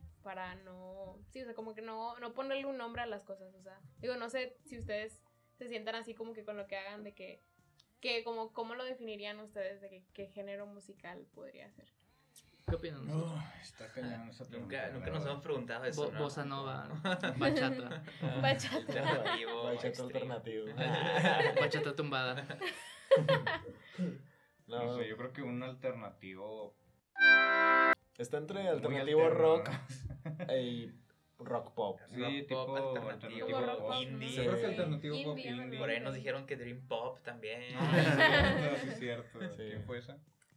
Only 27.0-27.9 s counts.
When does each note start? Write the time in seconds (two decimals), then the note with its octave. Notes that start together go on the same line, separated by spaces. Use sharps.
27.18 G3 C4 E4 G5